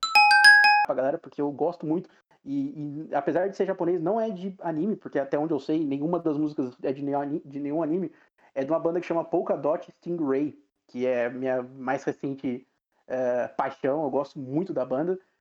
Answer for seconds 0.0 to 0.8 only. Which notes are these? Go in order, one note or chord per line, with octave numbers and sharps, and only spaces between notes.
E6
G#5
G6
G#6
G#5